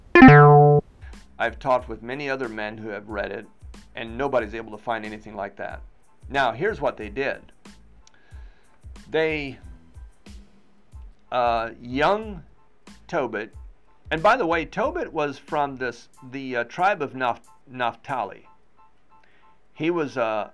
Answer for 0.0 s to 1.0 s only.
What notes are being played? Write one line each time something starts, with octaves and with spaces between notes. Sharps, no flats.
F4
C4
D3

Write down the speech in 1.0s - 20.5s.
I've talked with many other men who have read it, and nobody's able to find anything like that. Now, here's what they did. They, uh, young Tobit, and by the way, Tobit was from this the uh, tribe of Naph- Naphtali. He was a,